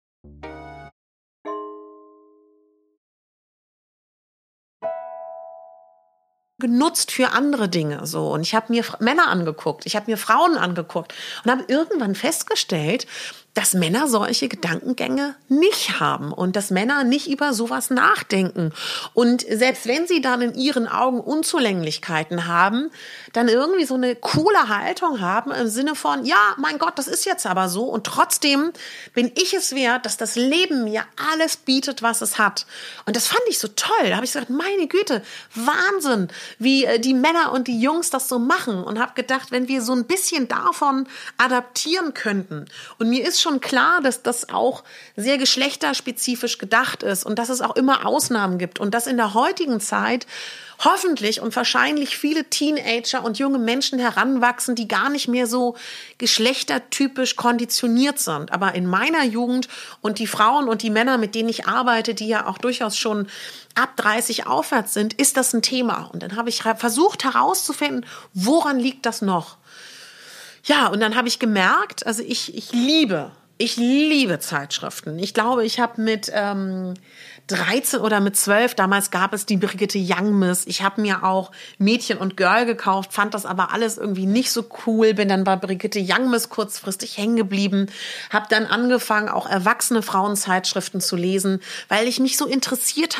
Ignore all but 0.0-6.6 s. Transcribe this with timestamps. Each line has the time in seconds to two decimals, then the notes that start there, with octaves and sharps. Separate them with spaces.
0.24 D2
0.43 C#3 D#4 G4 A#4 F#5
1.45 D#4 G#4 D#5 E5 C6
4.82 E5 F#5 G#5 B5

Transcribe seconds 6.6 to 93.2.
genutzt für andere Dinge so und ich habe mir Männer angeguckt, ich habe mir Frauen angeguckt und habe irgendwann festgestellt, dass Männer solche Gedankengänge nicht haben und dass Männer nicht über sowas nachdenken. Und selbst wenn sie dann in ihren Augen Unzulänglichkeiten haben, dann irgendwie so eine coole Haltung haben im Sinne von, ja, mein Gott, das ist jetzt aber so und trotzdem bin ich es wert, dass das Leben mir alles bietet, was es hat. Und das fand ich so toll. Da habe ich gesagt, meine Güte, Wahnsinn, wie äh, die Männer und die Jungs das so machen und habe gedacht, wenn wir so ein bisschen davon adaptieren könnten. Und mir ist schon klar, dass das auch sehr geschlechterspezifisch gedacht ist und dass es auch immer Ausnahmen gibt und dass in der heutigen Zeit hoffentlich und wahrscheinlich viele Teenager und junge Menschen heranwachsen, die gar nicht mehr so geschlechtertypisch konditioniert sind. Aber in meiner Jugend und die Frauen und die Männer, mit denen ich arbeite, die ja auch durchaus schon ab 30 aufwärts sind, ist das ein Thema. Und dann habe ich versucht herauszufinden, woran liegt das noch? Ja, und dann habe ich gemerkt, also ich, ich liebe, ich liebe Zeitschriften. Ich glaube, ich habe mit ähm, 13 oder mit 12, damals gab es die Brigitte Young Ich habe mir auch Mädchen und Girl gekauft, fand das aber alles irgendwie nicht so cool, bin dann bei Brigitte Young kurzfristig hängen geblieben, habe dann angefangen, auch erwachsene Frauenzeitschriften zu lesen, weil ich mich so interessiert